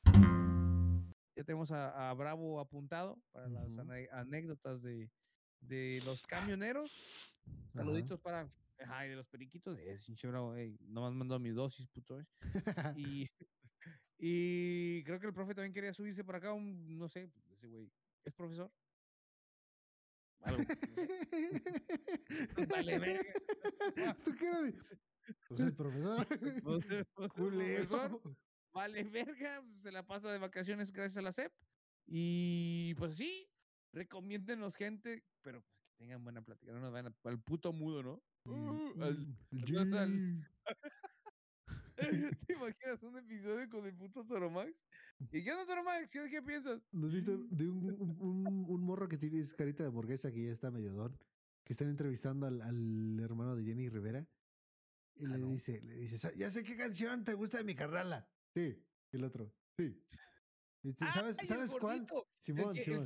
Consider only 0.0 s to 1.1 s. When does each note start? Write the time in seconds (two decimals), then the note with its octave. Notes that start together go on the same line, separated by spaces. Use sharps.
0.06 F2
0.14 G2
0.23 F2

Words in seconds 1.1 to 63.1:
ya tenemos a, a Bravo apuntado para las Ujú. ane- anécdotas de, de los camioneros. Saluditos para. Ajá, y de los periquitos. Es pinche bravo, ey, nomás mandó mi dosis, puto. eh. Y, y creo que el profe también quería subirse por acá, un, no sé, ese güey. ¿Es profesor? Algo. Vale, verga. ¿Tú qué eres? Pues el profesor. Pues, el profesor. Vale, verga. Se la pasa de vacaciones gracias a la SEP. Y pues sí, recomiéndenos gente, pero pues que tengan buena plática. No nos vayan a- al puto mudo, ¿no? Uh, al- Mm, al- al- G. ¿Te imaginas un episodio con el puto Toromax? ¿Y qué onda, Toromax? ¿Qué, qué piensas? ¿No has visto de un, un, un- morro que tiene carita de hamburguesa que ya está medio don? Que están entrevistando al, al hermano de Jenny Rivera. Y Ah, le dice, le dice, "Sa- ya sé qué canción te gusta de mi carnala. Sí. El otro, sí. ¿Sabes, ¡Ay, el ¿sabes cuál? Simón, el, que, el Simón.